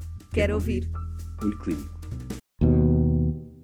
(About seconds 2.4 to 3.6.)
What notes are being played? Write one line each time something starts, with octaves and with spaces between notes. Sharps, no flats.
D#2 B2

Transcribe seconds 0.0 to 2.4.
Quero, Quero ouvir. ouvir. Olho Clínico,